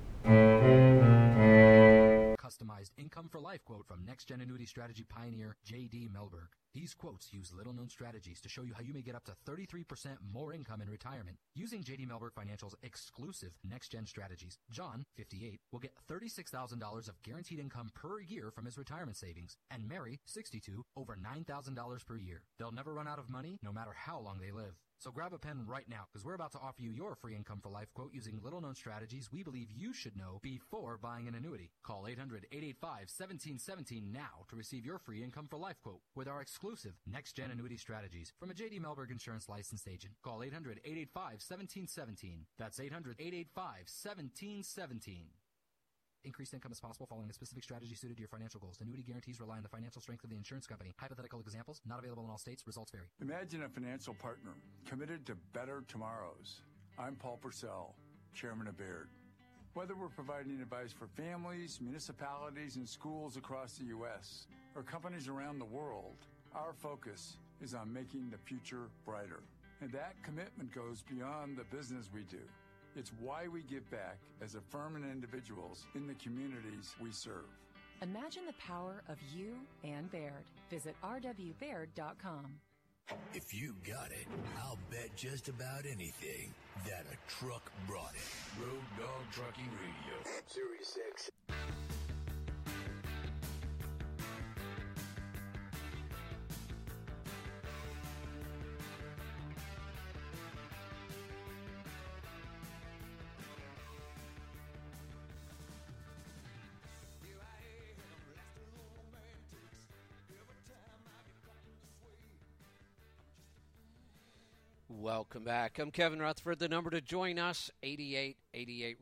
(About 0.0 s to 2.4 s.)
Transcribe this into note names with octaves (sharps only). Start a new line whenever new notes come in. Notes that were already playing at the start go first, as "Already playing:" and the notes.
A2
C3
A#2
A2